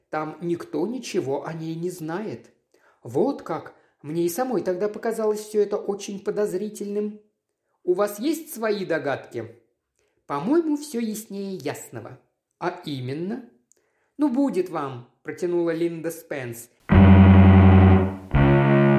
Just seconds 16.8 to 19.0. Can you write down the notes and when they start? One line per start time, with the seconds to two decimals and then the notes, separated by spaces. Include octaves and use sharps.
16.92 F#2 G3
18.34 C#2